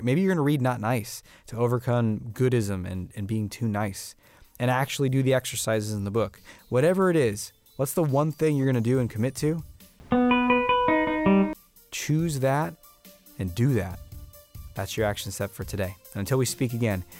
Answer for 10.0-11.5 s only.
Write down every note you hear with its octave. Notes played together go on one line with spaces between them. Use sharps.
B3
B4
B4
B4
D#4
D#4
G3